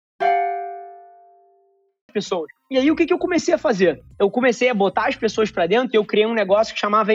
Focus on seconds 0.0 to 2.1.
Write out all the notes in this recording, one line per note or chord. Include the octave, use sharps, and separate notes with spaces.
G4 A4 F5 F#5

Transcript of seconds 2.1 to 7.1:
pessoas. E aí o que, que eu comecei a fazer? Eu comecei a botar as pessoas para dentro e eu criei um negócio que chamava